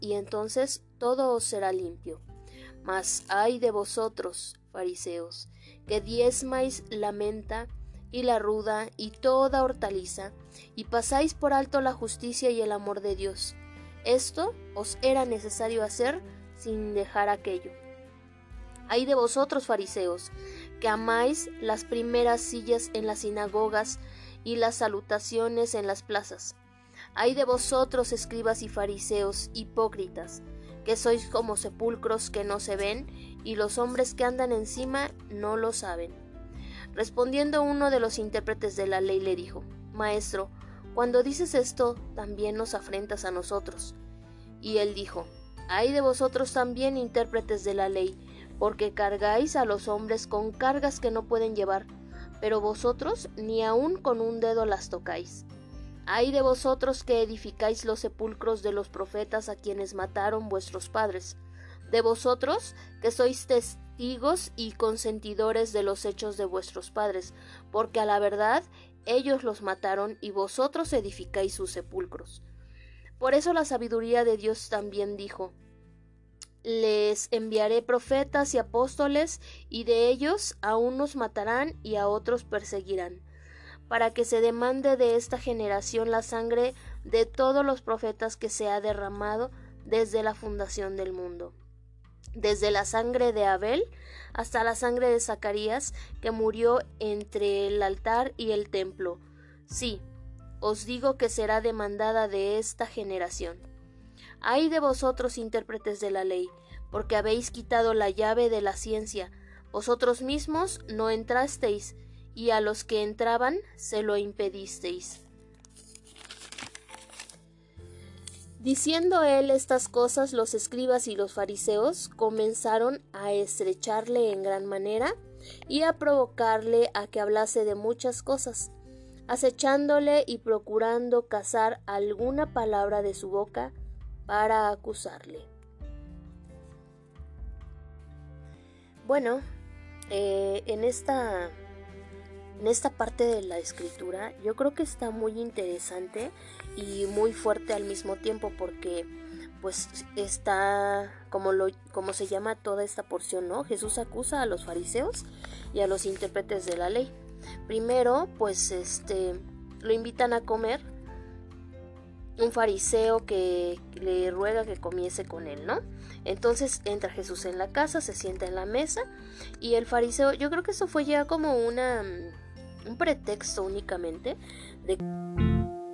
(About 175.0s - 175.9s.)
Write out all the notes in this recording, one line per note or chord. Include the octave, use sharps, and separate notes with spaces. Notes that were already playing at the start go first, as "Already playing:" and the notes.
Already playing: F3
G1 F2 C3 E3 A3